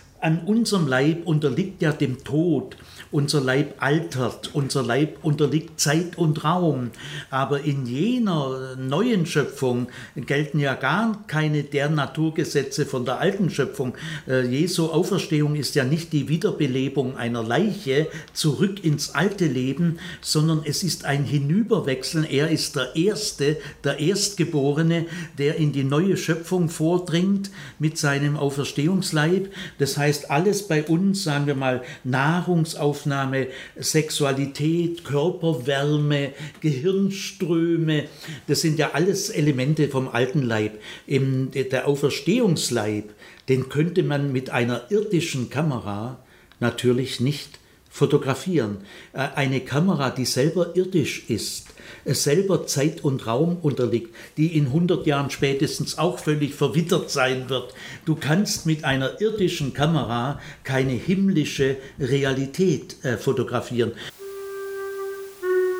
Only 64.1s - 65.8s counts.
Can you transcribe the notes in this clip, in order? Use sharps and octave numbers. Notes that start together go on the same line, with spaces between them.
G4
F#4